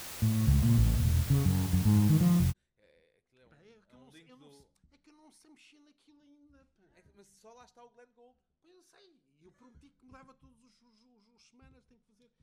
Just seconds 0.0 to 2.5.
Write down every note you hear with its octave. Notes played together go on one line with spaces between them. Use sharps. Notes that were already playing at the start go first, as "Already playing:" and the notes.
A2
C#2
A#2
A1
E1
C#3
F#2
F#2
G#2
D#3
F3
F1